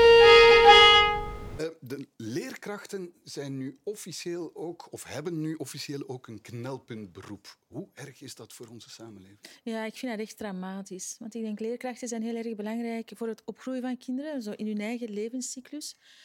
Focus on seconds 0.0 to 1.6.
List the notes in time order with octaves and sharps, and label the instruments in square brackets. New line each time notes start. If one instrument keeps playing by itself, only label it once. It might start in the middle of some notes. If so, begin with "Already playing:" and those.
Already playing: [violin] A#4
[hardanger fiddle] G#4
G#4